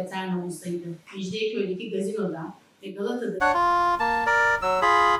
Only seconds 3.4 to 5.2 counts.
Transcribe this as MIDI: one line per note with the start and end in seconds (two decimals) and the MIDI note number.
3.41 3.52 62
3.41 3.52 73
3.41 3.52 78
3.54 3.95 65
4.00 4.24 58
4.00 4.24 81
4.26 4.55 70
4.26 4.55 74
4.62 4.80 54
4.62 4.80 88
4.82 5.15 65
4.82 5.15 68
4.82 5.15 83